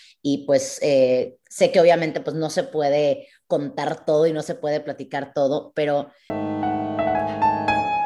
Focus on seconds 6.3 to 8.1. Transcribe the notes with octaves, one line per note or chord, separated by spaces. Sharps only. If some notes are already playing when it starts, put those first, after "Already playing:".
Already playing: G#2 D#3 A3 E5
F#5
E5
F#5
G#5
A5
G#5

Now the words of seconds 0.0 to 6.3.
y pues eh, sé que obviamente pues no se puede contar todo y no se puede platicar todo, pero